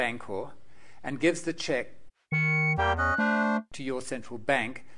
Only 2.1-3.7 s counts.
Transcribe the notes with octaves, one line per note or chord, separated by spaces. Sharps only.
D#3 C#7
E2 G3 A#3 G4 G5
C#4 D#5 F#6
A3 D4 C5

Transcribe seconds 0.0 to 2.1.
Bancor and gives the check